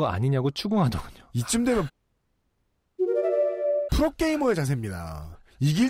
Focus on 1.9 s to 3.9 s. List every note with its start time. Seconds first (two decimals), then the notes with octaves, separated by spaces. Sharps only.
2.99 F#4
3.07 A#4
3.15 D5
3.23 E5
3.31 D5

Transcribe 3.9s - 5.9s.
프로게이머의 자세입니다. 이길